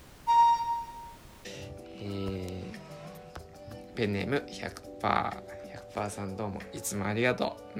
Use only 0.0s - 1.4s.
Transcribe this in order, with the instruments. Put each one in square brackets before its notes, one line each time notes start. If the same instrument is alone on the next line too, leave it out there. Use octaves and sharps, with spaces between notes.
[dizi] A#5